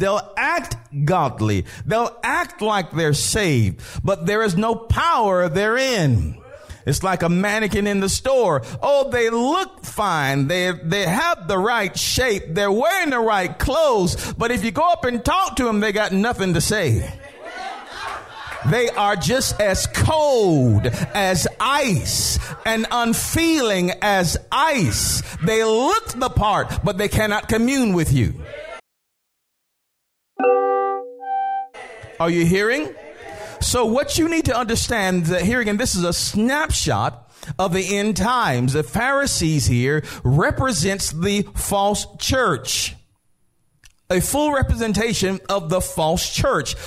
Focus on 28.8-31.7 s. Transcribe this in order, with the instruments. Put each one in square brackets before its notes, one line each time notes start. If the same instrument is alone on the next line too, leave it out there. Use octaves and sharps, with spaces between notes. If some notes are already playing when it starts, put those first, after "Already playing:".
[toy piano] C#4 B4 [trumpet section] G4
[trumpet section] G5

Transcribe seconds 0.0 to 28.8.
They'll act godly. They'll act like they're saved, but there is no power therein. It's like a mannequin in the store. Oh, they look fine. They, they have the right shape. They're wearing the right clothes. But if you go up and talk to them, they got nothing to say. They are just as cold as ice and unfeeling as ice. They look the part, but they cannot commune with you.